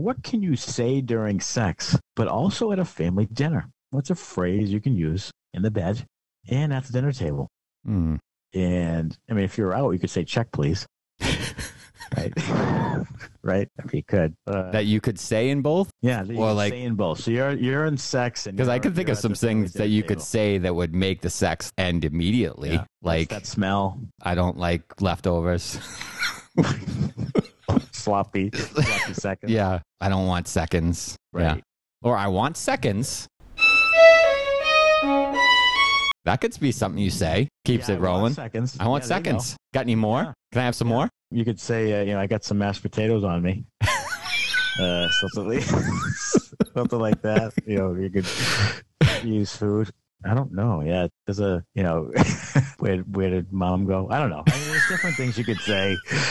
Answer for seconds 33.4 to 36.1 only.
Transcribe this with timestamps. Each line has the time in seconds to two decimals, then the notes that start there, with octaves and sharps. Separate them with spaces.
33.59 E6
33.96 E5
34.27 C#5
34.62 D#5
35.02 C#4
35.35 B5
35.77 C#6